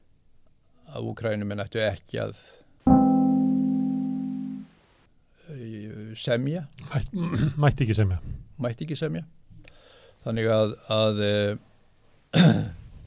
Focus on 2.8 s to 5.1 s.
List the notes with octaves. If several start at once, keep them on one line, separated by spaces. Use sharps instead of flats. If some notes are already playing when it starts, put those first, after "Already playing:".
E3 G#3 C4